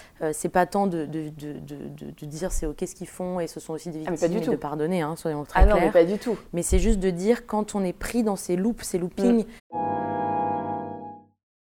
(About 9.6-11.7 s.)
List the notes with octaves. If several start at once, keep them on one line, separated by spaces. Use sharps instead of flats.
G#1 G2 A#3 E4 B4 G#5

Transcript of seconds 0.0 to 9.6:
euh, c'est pas tant de, de, de, de- de- de dire c'est ok ce qu'ils font et ce sont aussi des Ah, mais victimes pas du et tout. de pardonner, hein, soyons très Ah non, mais pas du tout. Mais c'est juste de dire quand on est pris dans ces loops, ces loopings,